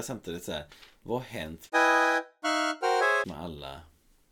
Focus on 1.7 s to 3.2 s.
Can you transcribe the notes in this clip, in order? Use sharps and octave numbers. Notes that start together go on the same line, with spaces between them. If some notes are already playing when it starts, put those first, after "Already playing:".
E4 B4 D#5 G5 G#5 D#6
D#4 E5 F5 C#6 F6 F#6
F#4 A#4 C5 F#5 G5 F6
G#4 C5 C#5 E5 G#5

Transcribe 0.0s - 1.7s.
samtidigt så här, vad har hänt